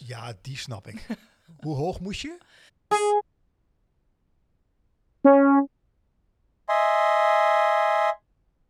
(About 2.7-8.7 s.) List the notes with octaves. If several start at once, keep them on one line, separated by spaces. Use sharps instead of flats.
G#4
C#4
D#5 E5 G#5 C6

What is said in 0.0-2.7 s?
Ja, die snap ik. hoe hoog moest je?